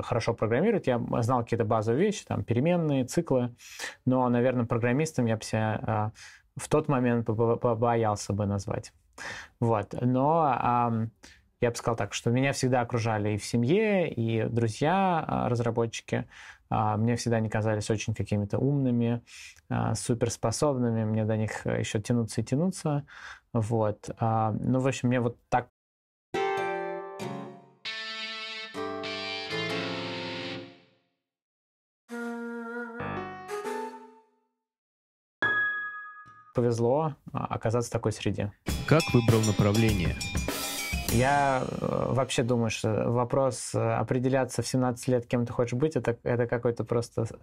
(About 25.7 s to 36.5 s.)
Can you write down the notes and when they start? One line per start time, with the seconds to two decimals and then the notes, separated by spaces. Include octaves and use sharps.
26.34 G4 A4 A#4 C5
26.57 F3 D5
27.19 C#3 F#3 G#3
27.86 A3
28.74 G2 A3 G4
29.05 D4 G5
29.51 A2 E3 G#3 F4
29.69 F#2 C3 F3 C#4 A4
32.10 A#3
32.99 G1
33.17 F#4
33.49 G#4
33.64 B3 G#4 A4 A5
35.42 D#6 G#6